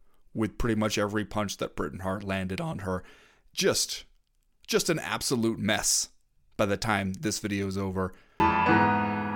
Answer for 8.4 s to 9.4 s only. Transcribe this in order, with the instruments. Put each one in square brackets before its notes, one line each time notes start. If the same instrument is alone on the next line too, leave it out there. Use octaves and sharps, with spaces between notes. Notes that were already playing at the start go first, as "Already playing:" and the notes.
Already playing: [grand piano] F2 E3 G#3 A5 B5
G#2 E3 B3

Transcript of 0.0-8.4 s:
with pretty much every punch that Britain Hart landed on her. Just just an absolute mess by the time this video is over.